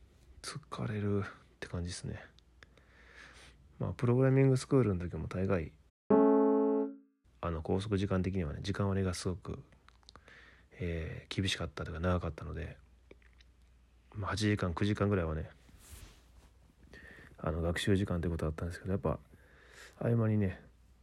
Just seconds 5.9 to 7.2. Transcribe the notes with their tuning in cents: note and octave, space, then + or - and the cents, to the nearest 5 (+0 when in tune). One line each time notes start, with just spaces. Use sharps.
A3 -25 C#4 -15